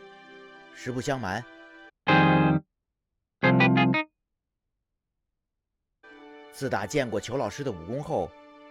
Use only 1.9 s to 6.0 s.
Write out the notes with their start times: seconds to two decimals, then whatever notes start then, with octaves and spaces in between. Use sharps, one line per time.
2.08 F2 D#3 G3 G#4 C5
3.43 C2 C3 F3 G#4 C5
3.60 G4 B4
3.77 F4 G#4
3.94 D#4